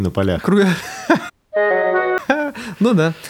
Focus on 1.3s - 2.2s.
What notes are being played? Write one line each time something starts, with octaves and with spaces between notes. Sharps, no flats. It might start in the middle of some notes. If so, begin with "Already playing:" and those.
G#3 D#5
F#3
D#5
F#3
B2 F#4